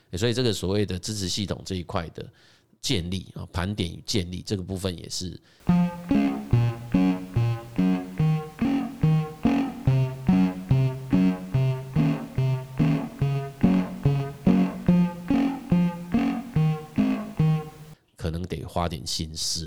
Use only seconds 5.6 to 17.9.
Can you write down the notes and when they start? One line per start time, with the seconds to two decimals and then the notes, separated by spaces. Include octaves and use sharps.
5.69 F3
6.11 G#3 C#4
6.53 A#2
6.94 F#3 C#4
7.36 A#2
7.78 F#3 C#4
8.19 D#3
8.61 A#3 C#4
9.03 D#3
9.45 A#3 C#4
9.87 C3
10.28 F#3 C#4
10.71 C3
11.13 F#3 C#4
11.54 C3
11.96 D#3 A#3 C#4
12.38 C3
12.79 D#3 A#3 C#4
13.21 C#3
13.63 F#3 A#3 C#4
14.05 C#3
14.47 F#3 A#3 C#4
14.88 F3
15.30 A#3 C#4
15.72 F3
16.14 A#3 C#4
16.56 D#3
16.98 G#3 C4
17.39 D#3